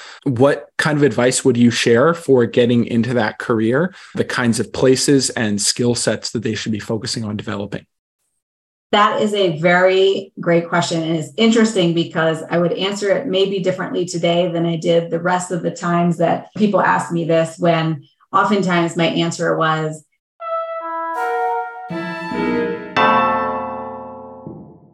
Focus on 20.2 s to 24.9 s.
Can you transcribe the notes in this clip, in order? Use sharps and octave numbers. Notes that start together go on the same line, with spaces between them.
E5
E4
A#4 F#5
F3 E4 A5
B1 G#3 E4 A#4
F2 B2 A3 A5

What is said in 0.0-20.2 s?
what kind of advice would you share for getting into that career, the kinds of places and skill sets that they should be focusing on developing? That is a very great question. And it's interesting because I would answer it maybe differently today than I did the rest of the times that people ask me this, when oftentimes my answer was,